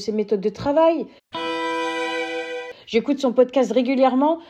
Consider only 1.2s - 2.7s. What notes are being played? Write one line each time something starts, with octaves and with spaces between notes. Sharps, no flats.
E4 B4 G5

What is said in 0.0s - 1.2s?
ses méthodes de travail.